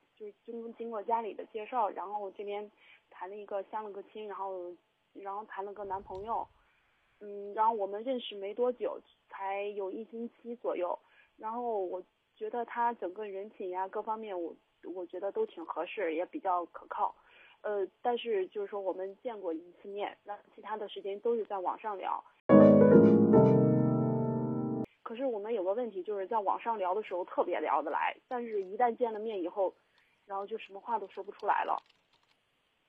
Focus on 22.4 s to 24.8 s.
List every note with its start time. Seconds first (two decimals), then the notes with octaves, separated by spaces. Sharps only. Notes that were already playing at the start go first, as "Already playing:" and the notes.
22.49 G#2 D#3 G#3 B3 D#4 C#5
22.60 D5
22.71 C#5
22.81 B4
22.91 A2 F3 G#3 C#4 A#4
23.33 C3 D#3 G3 A#3 D#4 A4